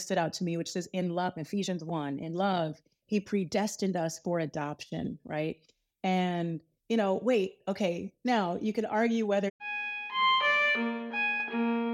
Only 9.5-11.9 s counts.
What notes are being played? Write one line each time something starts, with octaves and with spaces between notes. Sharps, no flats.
G#5
C6
D5
A#3
G#5
A#3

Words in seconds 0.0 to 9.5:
stood out to me, which says, in love, Ephesians 1, in love, he predestined us for adoption, right? And you know, wait, okay, now you can argue whether